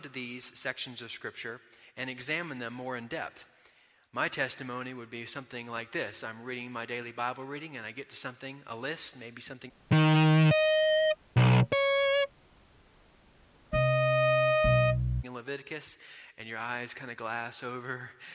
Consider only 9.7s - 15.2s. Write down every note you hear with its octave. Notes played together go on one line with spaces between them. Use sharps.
D#3
D#5
B1
C#5
C3 D#5
B1